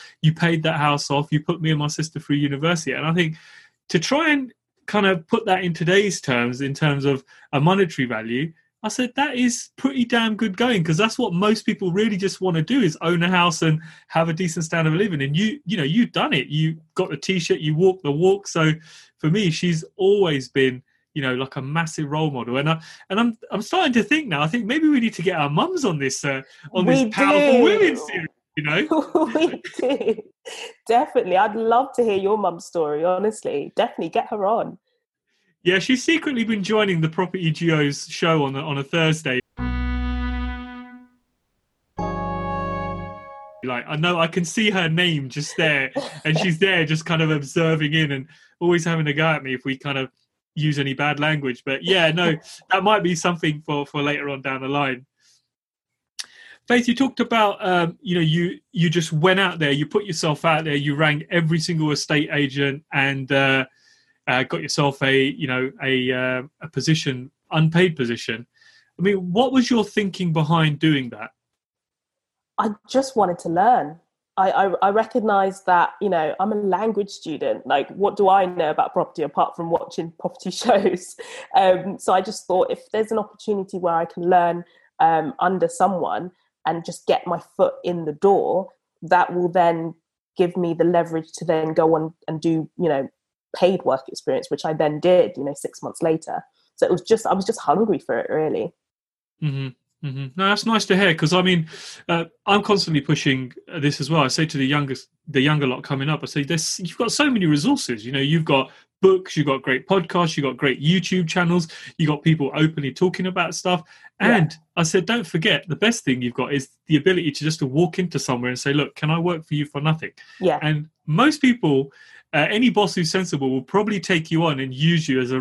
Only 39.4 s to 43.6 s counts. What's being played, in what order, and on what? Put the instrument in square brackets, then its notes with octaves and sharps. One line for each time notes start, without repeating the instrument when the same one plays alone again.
[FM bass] B1 [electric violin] B3
[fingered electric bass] G1 F3 [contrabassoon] G2 [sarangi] C#5 [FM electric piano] D#5 G#5